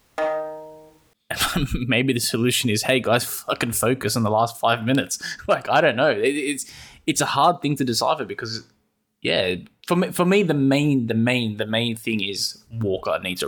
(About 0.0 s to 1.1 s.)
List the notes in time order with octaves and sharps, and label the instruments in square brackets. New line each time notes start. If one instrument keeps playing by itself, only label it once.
[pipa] D#3